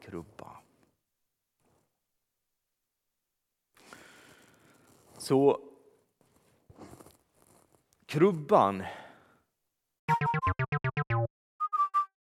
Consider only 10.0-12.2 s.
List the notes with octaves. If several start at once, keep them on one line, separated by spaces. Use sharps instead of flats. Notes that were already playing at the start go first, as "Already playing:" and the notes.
D#3 A#5
D3
A#5
D#3
C6
F#2
C3
D3
C3
D3
A#2
D#6
D#6
D6
D6